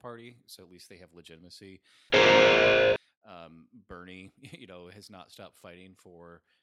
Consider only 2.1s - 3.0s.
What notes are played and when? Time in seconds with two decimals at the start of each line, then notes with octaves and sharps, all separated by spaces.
2.14 G#4 A#4 C5